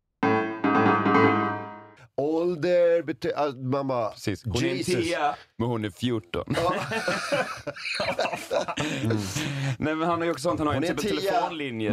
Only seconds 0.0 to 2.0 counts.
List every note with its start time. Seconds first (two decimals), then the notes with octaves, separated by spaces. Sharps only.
0.23 A2
0.64 G#2
0.75 A2
0.86 G#2
1.06 G#2
1.15 A2
1.24 G#2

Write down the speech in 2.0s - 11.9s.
Ålder, bety- äh, man bara, Precis. Hon är en Jesus. tia, men hon är 14. Nej men han har ju också sånt, han har ju är typ en telefonlinje.